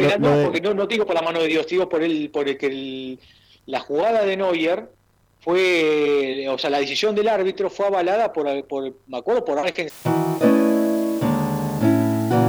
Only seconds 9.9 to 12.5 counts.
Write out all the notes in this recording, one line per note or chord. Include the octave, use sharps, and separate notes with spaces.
D#3 E3 F#4
A3 C#4 E4 B4 D5 D#5
D#2 D3 G#3
A2 C#4 E4
A#2 C#3 E3 F#4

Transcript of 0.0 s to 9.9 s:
no, porque no, digo por la mano de Dios, digo por el, por el que la jugada de Neuer fue, o sea, la decisión del árbitro fue avalada por, por me acuerdo, por Ángel